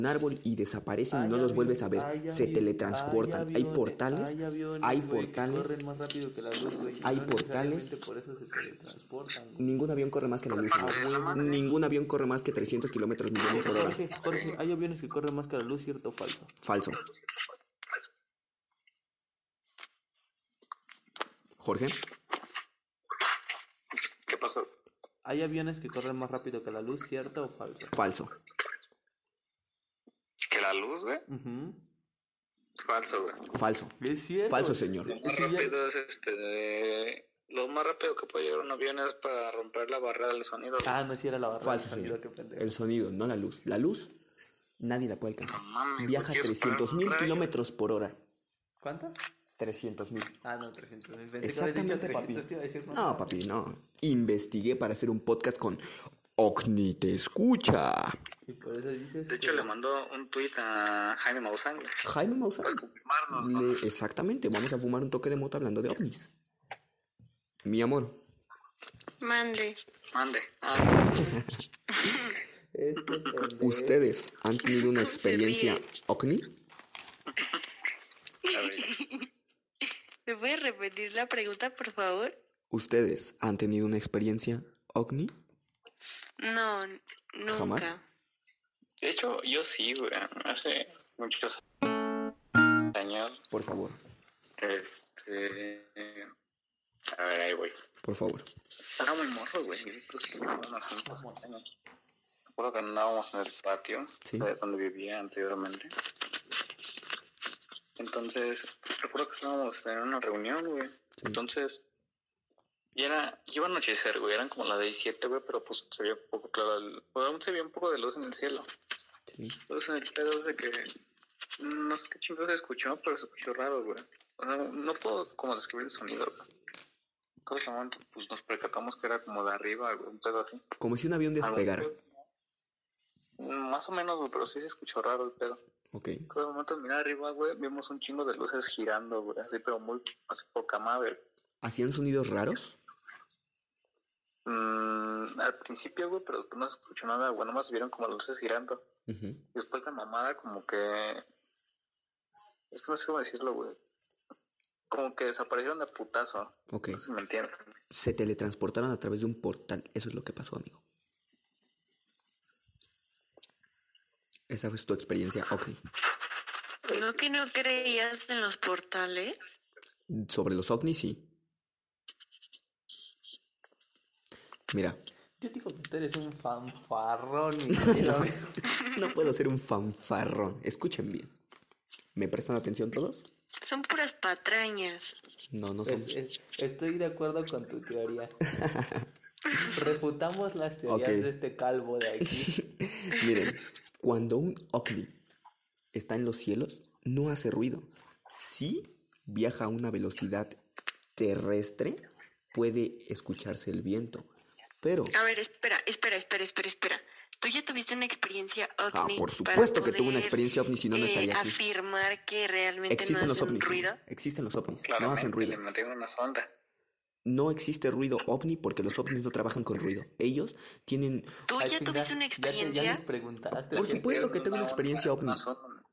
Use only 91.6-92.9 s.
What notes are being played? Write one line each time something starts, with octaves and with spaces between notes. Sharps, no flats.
A3 C#4
A#2 D#4 F6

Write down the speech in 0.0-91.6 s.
árbol y desaparecen y no los vuelves a ver. Se teletransportan. Hay, portales. Hay, aviones, hay güey, que portales. corren más rápido que la luz, güey. Hay no portales. Por eso se teletransportan. Ningún avión corre más que la luz. Ah. Ningún avión corre más que 300 kilómetros millones por hora. Jorge, hay aviones que corren más que la luz, ¿cierto o falso? Falso. Jorge, ¿Qué pasó? Hay aviones que corren más rápido que la luz, ¿cierto o falso? falso. ¿Que la luz, güey? Falso, güey. Falso. Es cierto. Falso, señor. Lo más rápido es este. de- Lo más rápido que puede llegar un avión es para romper la barrera del sonido. Ah, no, si era la barra Falso, del sonido, qué pendejo. El sonido, no la luz. La luz, nadie la puede alcanzar. No Viaja a ¿por qué es 300 mil kilómetros por hora. ¿Cuánto? 300 mil. Ah, no, 300. Pensé que habías Exactamente, papi. 300, te iba a decir, No, papi, no. Investigué para hacer un podcast con OVNI te escucha. Y por eso dices De hecho, que- le mandó un tuit a Jaime Maussan. Jaime Maussan. Para confirmarnos, ¿no? Le- exactamente, vamos a fumar un toque de moto hablando de ovnis. Mi amor, Mande. Mande. Ah, Este. ¿ustedes han tenido una ¿Cómo se experiencia ver. ¿Me puedes repetir la pregunta, por favor? ¿Ustedes han tenido una experiencia ovni? No, nunca. ¿Jamás? De hecho, yo sí, güey. Hace muchos